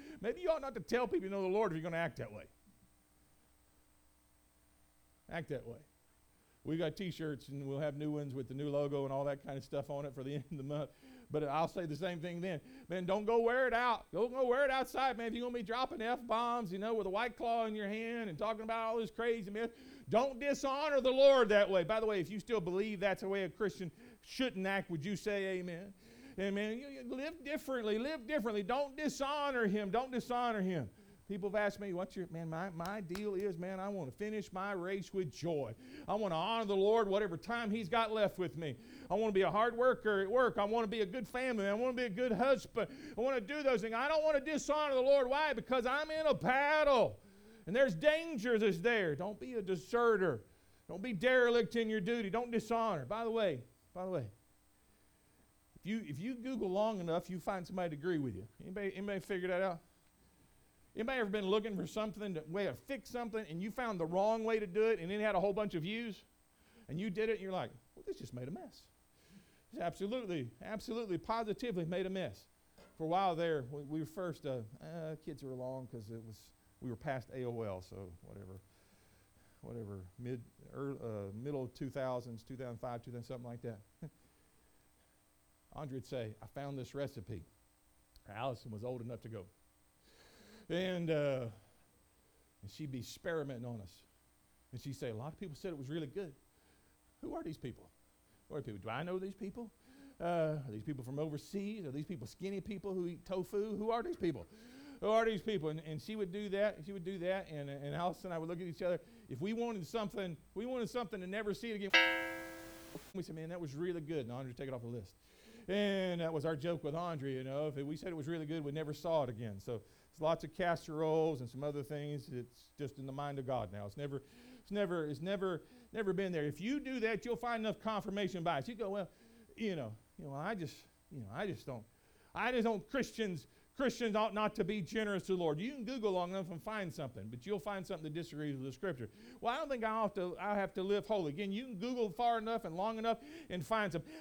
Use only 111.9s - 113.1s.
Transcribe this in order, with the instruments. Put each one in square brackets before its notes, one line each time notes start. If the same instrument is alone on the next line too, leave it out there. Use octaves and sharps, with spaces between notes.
[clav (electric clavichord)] E4 C5 F#5 A#5